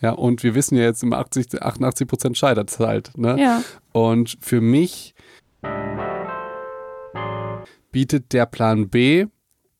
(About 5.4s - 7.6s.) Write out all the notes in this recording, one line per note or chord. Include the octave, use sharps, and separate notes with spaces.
C#2 A2 G3 D4 D#5 E5
F3 G3 A3 F#4 D#5 E5
A4 C5
A1 F#3 G#4 D5 C6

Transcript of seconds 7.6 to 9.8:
bietet der Plan B